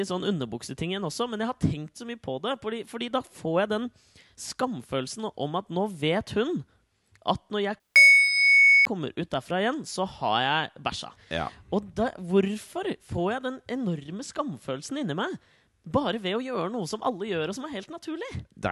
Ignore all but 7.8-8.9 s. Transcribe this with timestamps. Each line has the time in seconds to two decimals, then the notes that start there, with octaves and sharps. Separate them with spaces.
7.96 C#7